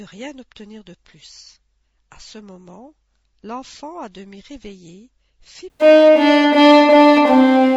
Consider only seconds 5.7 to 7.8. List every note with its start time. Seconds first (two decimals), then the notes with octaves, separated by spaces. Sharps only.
5.82 D#4
6.18 D4
6.55 D4
6.92 D4
7.28 C4